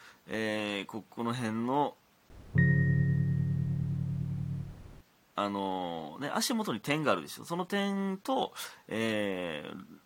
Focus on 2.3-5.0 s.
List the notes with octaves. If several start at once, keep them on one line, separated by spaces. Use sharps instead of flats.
G2 C#3 F3 A#6